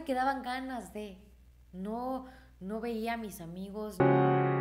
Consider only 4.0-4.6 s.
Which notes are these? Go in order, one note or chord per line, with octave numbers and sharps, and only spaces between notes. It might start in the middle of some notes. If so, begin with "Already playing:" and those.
Already playing: C#3 F3 G#3 C#4 F#4 G4 F#5